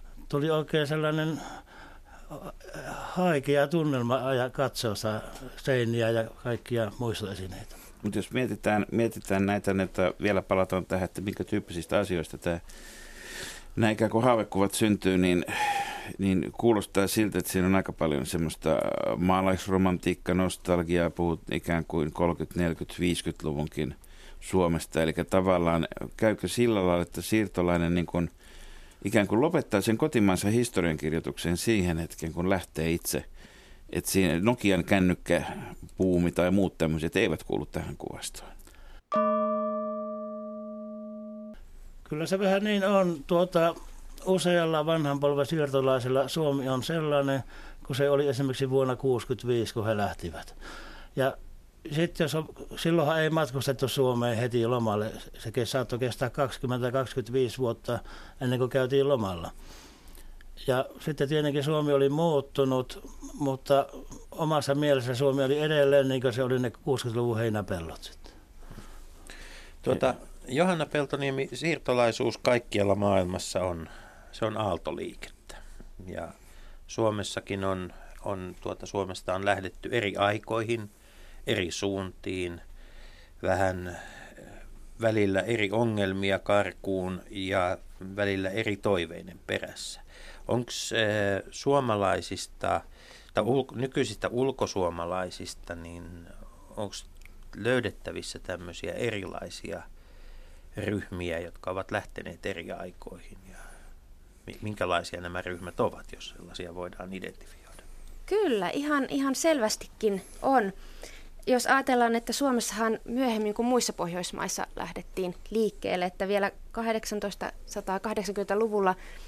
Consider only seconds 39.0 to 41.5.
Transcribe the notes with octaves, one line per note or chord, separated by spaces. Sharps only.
A3 D#5 D6